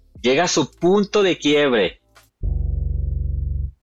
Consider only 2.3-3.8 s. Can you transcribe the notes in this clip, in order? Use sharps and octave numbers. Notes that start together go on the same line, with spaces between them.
F#1 C#2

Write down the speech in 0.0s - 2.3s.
llega a su punto de quiebre